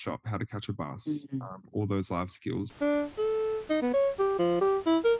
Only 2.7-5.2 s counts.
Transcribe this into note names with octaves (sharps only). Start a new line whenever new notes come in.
D4
A4
D#4
B3
C#5
G4
F3
G4
E4
A#4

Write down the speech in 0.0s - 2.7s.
shop how to catch a bus Mhm. um, all those life skills.